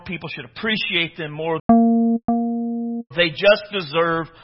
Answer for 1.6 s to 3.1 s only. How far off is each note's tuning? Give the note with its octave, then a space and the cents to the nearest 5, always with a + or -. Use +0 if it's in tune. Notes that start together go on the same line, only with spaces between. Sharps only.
A#3 -20
A#3 +5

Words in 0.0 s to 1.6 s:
People should appreciate them more.